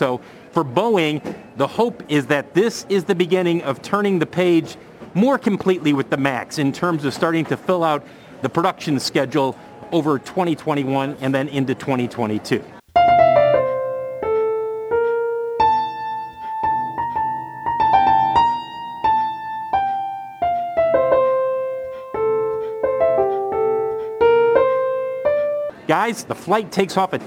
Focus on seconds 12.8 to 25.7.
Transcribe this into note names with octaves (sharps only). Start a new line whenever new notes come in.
F5
F5
E5
D5
C5
A4
A#4
A5
A5
A#5
A5
A#5
A5
G5
A5
A#5
A5
G5
F5
E5
C5
C5
A4
C5
E5
G4
A4
A#4
C5
D5